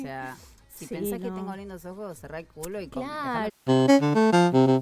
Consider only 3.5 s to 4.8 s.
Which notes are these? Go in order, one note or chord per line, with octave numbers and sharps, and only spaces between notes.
C3
C#4
D3
A3
F3
C3
C3